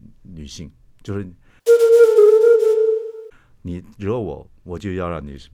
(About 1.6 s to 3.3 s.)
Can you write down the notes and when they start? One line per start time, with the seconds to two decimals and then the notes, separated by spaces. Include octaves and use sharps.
1.67 A#4
1.80 A#4
1.92 A#4
2.04 A4
2.16 G#4
2.28 A4
2.41 A#4
2.60 A4